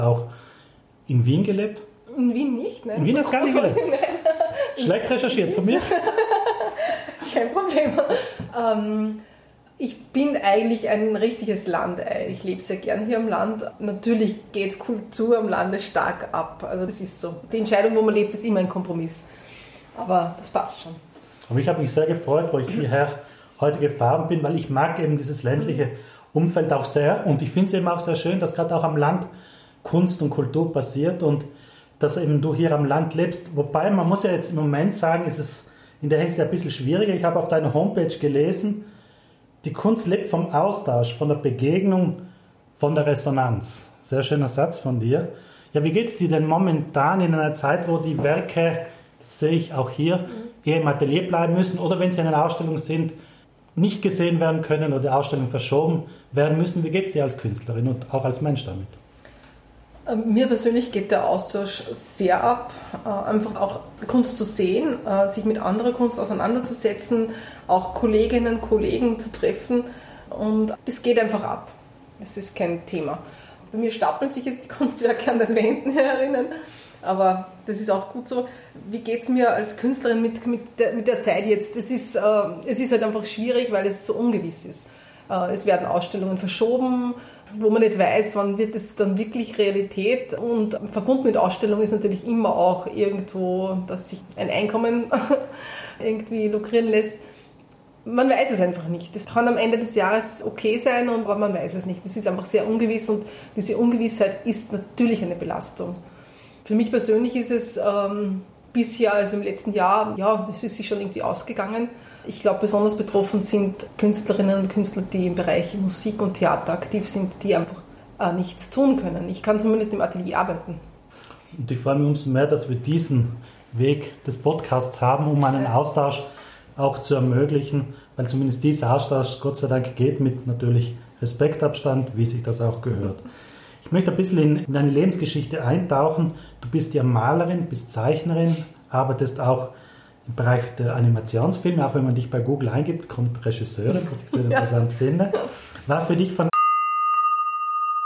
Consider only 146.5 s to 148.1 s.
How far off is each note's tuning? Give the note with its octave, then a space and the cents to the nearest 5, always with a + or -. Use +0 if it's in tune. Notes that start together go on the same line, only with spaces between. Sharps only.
D#6 -20
D#6 -40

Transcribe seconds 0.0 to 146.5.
auch in Wien gelebt. In Wien nicht, nein. In Wien so hast du gar nicht gelebt? Schlecht recherchiert von mir. Kein Problem. Ähm, ich bin eigentlich ein richtiges Landei. Ich lebe sehr gern hier am Land. Natürlich geht Kultur am Lande stark ab. Also das ist so. Die Entscheidung, wo man lebt, ist immer ein Kompromiss. Aber das passt schon. Aber ich habe mich sehr gefreut, wo ich hierher heute gefahren bin, weil ich mag eben dieses ländliche Umfeld auch sehr und ich finde es eben auch sehr schön, dass gerade auch am Land Kunst und Kultur passiert und dass eben du hier am Land lebst. Wobei man muss ja jetzt im Moment sagen, ist es in der Hinsicht ein bisschen schwieriger. Ich habe auf deiner Homepage gelesen, die Kunst lebt vom Austausch, von der Begegnung, von der Resonanz. Sehr schöner Satz von dir. Ja, wie geht es dir denn momentan in einer Zeit, wo die Werke, das sehe ich auch hier, eher im Atelier bleiben müssen oder wenn sie in einer Ausstellung sind, nicht gesehen werden können oder die Ausstellung verschoben werden müssen. Wie geht es dir als Künstlerin und auch als Mensch damit? Ähm, mir persönlich geht der Austausch sehr ab, äh, einfach auch Kunst zu sehen, äh, sich mit anderer Kunst auseinanderzusetzen, auch Kolleginnen, Kollegen zu treffen und das geht einfach ab. Das ist kein Thema. Bei mir stapeln sich jetzt die Kunstwerke an den Wänden herinnen aber das ist auch gut so. Wie geht es mir als Künstlerin mit, mit, der, mit der Zeit jetzt? Es ist, äh, es ist halt einfach schwierig, weil es so ungewiss ist. Äh, es werden Ausstellungen verschoben, wo man nicht weiß, wann wird es dann wirklich Realität. Und verbunden mit Ausstellungen ist natürlich immer auch irgendwo, dass sich ein Einkommen irgendwie lukrieren lässt. Man weiß es einfach nicht. Das kann am Ende des Jahres okay sein, aber man weiß es nicht. Das ist einfach sehr ungewiss und diese Ungewissheit ist natürlich eine Belastung. Für mich persönlich ist es ähm, bisher, also im letzten Jahr, ja, es ist sich schon irgendwie ausgegangen. Ich glaube, besonders betroffen sind Künstlerinnen und Künstler, die im Bereich Musik und Theater aktiv sind, die einfach äh, nichts tun können. Ich kann zumindest im Atelier arbeiten. Und ich freue mich umso mehr, dass wir diesen Weg des Podcasts haben, um einen Austausch auch zu ermöglichen, weil zumindest dieser Austausch Gott sei Dank geht mit natürlich Respektabstand, wie sich das auch gehört. Ich möchte ein bisschen in, in deine Lebensgeschichte eintauchen. Du bist ja Malerin, bist Zeichnerin, arbeitest auch im Bereich der Animationsfilme, auch wenn man dich bei Google eingibt, kommt Regisseurin, was ich sehr interessant finde. War für dich von